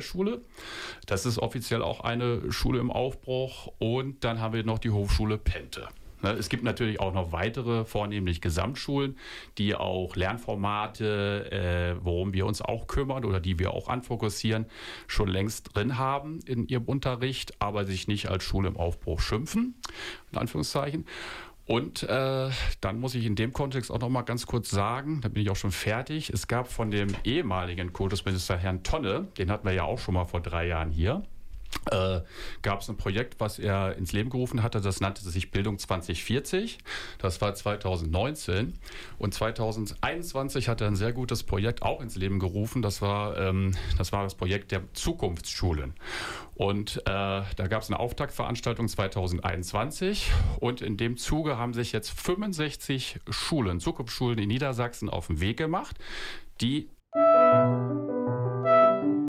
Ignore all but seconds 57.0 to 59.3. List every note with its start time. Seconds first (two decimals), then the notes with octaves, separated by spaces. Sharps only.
57.15 D4 E5
57.34 B3
57.52 B2
57.71 G4
57.89 D4
58.08 B3
58.27 B2
58.45 G4
58.64 B3 E5
58.82 G3
59.02 D3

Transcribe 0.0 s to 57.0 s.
Schule. Das ist offiziell auch eine Schule im Aufbruch. Und dann haben wir noch die Hochschule Pente. Ne, es gibt natürlich auch noch weitere, vornehmlich Gesamtschulen, die auch Lernformate, äh, worum wir uns auch kümmern oder die wir auch anfokussieren, schon längst drin haben in ihrem Unterricht, aber sich nicht als Schule im Aufbruch schimpfen, in Anführungszeichen. Und äh, dann muss ich in dem Kontext auch noch mal ganz kurz sagen, da bin ich auch schon fertig. Es gab von dem ehemaligen Kultusminister Herrn Tonne, den hatten wir ja auch schon mal vor drei Jahren hier, äh, gab es ein Projekt, was er ins Leben gerufen hatte. Das nannte sich Bildung 2040. Das war 2019. Und 2021 hat er ein sehr gutes Projekt auch ins Leben gerufen. Das war, ähm, das, war das Projekt der Zukunftsschulen. Und äh, da gab es eine Auftaktveranstaltung 2021. Und in dem Zuge haben sich jetzt 65 Schulen, Zukunftsschulen in Niedersachsen auf den Weg gemacht, die